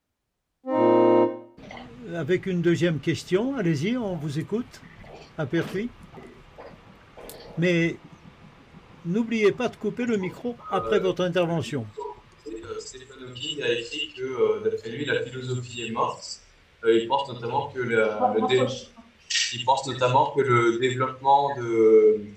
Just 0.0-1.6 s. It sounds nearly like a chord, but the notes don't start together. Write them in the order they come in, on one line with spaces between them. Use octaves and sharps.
C4 D#4 A#2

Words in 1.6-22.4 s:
avec une deuxième question. Allez-y, on vous écoute à Pertuis. Mais n'oubliez pas de couper le micro après euh, votre intervention. Stéphane Hawking a écrit que, d'après lui, la philosophie est morte il pense notamment que le, il pense notamment que le développement de,